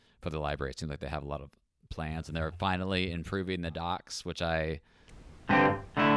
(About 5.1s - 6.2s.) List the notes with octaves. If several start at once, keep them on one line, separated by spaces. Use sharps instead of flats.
G2 D3 C4 G4
D3 A3 E4